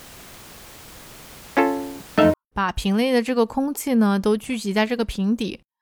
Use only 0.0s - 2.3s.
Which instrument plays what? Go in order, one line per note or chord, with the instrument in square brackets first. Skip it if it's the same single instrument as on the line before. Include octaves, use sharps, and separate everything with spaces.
[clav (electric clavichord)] C#4 F4 A4
[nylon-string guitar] F2 D#4 [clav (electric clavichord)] A3 E5 F5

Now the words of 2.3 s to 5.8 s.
把瓶内的这个空气呢都聚集在这个瓶底，